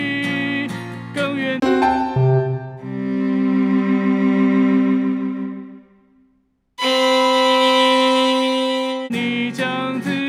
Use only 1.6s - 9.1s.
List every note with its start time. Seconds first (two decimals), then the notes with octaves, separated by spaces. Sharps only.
1.62 C4 F#4
1.82 G5 A5
2.16 C3
2.82 G3 C4
6.79 C4 B5